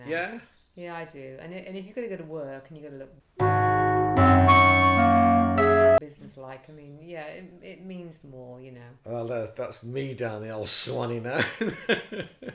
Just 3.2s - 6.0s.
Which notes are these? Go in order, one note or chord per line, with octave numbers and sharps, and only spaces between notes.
G#1 F#4
F#2 C4
C#6
A#3
G#4 E5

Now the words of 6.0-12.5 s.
business-like, I mean, yeah, it, it means more, you know. well, that, that's me down the old Swanee now.